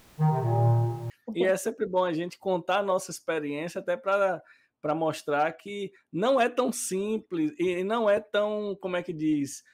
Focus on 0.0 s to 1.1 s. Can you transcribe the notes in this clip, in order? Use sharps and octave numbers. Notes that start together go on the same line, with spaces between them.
D#3
C3
A#2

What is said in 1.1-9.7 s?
E é sempre bom a gente contar a nossa experiência até para para mostrar que não é tão simples e não é tão, como é que diz?